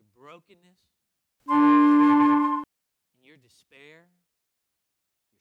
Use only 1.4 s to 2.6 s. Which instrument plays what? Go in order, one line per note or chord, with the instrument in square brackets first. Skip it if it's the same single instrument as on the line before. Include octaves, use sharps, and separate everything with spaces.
[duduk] D4 [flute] C6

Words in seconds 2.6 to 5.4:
and your despair, your